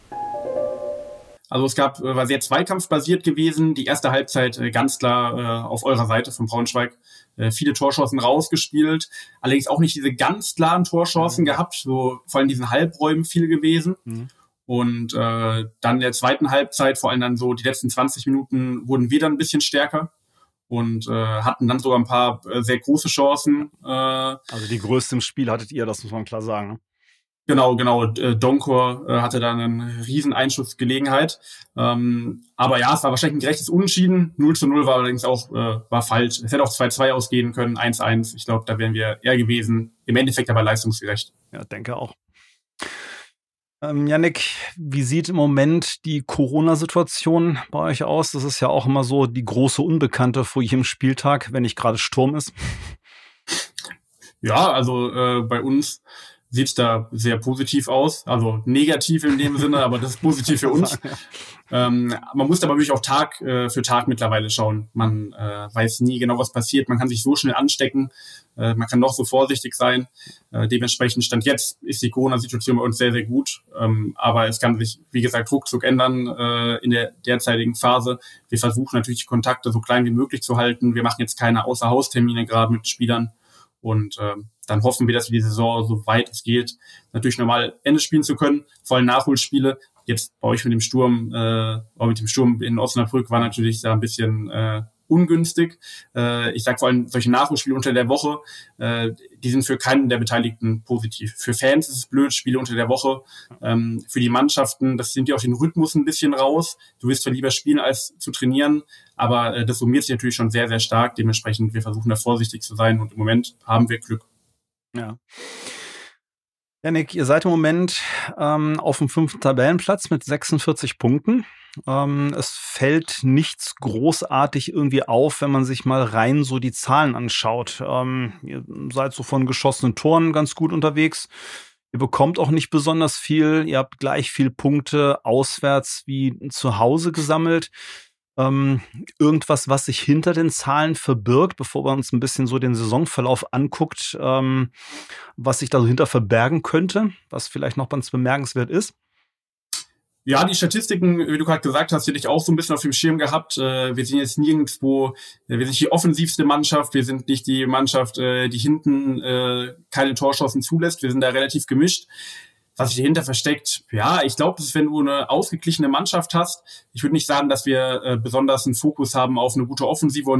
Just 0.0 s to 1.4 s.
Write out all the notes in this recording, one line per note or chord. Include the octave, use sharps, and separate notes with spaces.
G#5
G#5
D5
C5
D5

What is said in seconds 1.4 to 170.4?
Also es gab, äh, war sehr zweikampfbasiert gewesen. Die erste Halbzeit äh, ganz klar äh, auf eurer Seite von Braunschweig. Äh, viele Torchancen rausgespielt. Allerdings auch nicht diese ganz klaren Torchancen mhm. gehabt. So vor allem diesen Halbräumen viel gewesen. Mhm. Und äh, dann in der zweiten Halbzeit, vor allem dann so die letzten 20 Minuten, wurden wir dann ein bisschen stärker und äh, hatten dann sogar ein paar äh, sehr große Chancen. Äh, also die größte im Spiel hattet ihr, das muss man klar sagen. Genau, genau. Äh, Donkor äh, hatte dann eine riesen Einschussgelegenheit. Ähm, aber ja, es war wahrscheinlich ein gerechtes Unentschieden. 0 zu 0 war allerdings auch äh, war falsch. Es hätte auch 2-2 ausgehen können, 1-1. Ich glaube, da wären wir eher gewesen. Im Endeffekt aber leistungsgerecht. Ja, denke auch. Ähm, Yannick, wie sieht im Moment die Corona-Situation bei euch aus? Das ist ja auch immer so die große Unbekannte vor jedem Spieltag, wenn nicht gerade Sturm ist. Ja, also äh, bei uns sieht da sehr positiv aus. Also negativ in dem Sinne, aber das ist positiv für uns. Ähm, man muss aber wirklich auch Tag äh, für Tag mittlerweile schauen. Man äh, weiß nie genau, was passiert. Man kann sich so schnell anstecken. Äh, man kann noch so vorsichtig sein. Äh, dementsprechend stand jetzt ist die Corona-Situation bei uns sehr, sehr gut. Ähm, aber es kann sich, wie gesagt, ruckzuck ändern äh, in der derzeitigen Phase. Wir versuchen natürlich die Kontakte so klein wie möglich zu halten. Wir machen jetzt keine Außerhaustermine gerade mit Spielern. Und äh, dann hoffen wir, dass wir die Saison, so weit es geht, natürlich normal Ende spielen zu können. Vor allem Nachholspiele. Jetzt bei euch mit dem Sturm, äh, mit dem Sturm in Osnabrück war natürlich da ein bisschen äh, ungünstig. Äh, ich sage vor allem solche Nachholspiele unter der Woche, äh, die sind für keinen der Beteiligten positiv. Für Fans ist es blöd, Spiele unter der Woche. Ähm, für die Mannschaften, das sind ja auch den Rhythmus ein bisschen raus. Du willst zwar lieber spielen, als zu trainieren, aber äh, das summiert sich natürlich schon sehr, sehr stark. Dementsprechend, wir versuchen da vorsichtig zu sein und im Moment haben wir Glück. Ja. Janik, ihr seid im Moment ähm, auf dem fünften Tabellenplatz mit 46 Punkten. Ähm, es fällt nichts großartig irgendwie auf, wenn man sich mal rein so die Zahlen anschaut. Ähm, ihr seid so von geschossenen Toren ganz gut unterwegs. Ihr bekommt auch nicht besonders viel. Ihr habt gleich viel Punkte auswärts wie zu Hause gesammelt ähm, irgendwas, was sich hinter den Zahlen verbirgt, bevor man uns ein bisschen so den Saisonverlauf anguckt, ähm, was sich dahinter verbergen könnte, was vielleicht noch ganz bemerkenswert ist? Ja, die Statistiken, wie du gerade gesagt hast, hätte ich auch so ein bisschen auf dem Schirm gehabt. Äh, wir sind jetzt nirgendwo, wir sind nicht die offensivste Mannschaft, wir sind nicht die Mannschaft, äh, die hinten äh, keine Torschancen zulässt. Wir sind da relativ gemischt was sich dahinter versteckt, ja, ich glaube, dass wenn du eine ausgeglichene Mannschaft hast, ich würde nicht sagen, dass wir äh, besonders einen Fokus haben auf eine gute Offensive oder